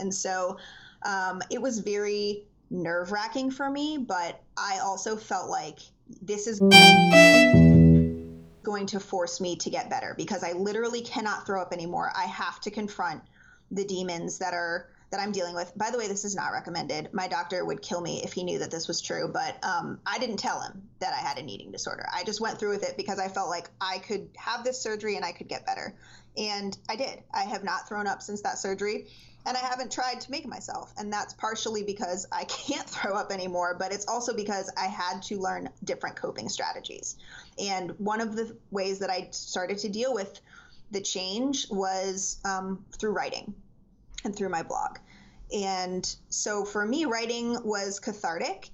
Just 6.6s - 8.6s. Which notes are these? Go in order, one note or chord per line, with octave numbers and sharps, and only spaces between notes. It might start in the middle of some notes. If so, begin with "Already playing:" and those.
Already playing: G3
F3 G5
F3
D4 E5
B3
E2
E2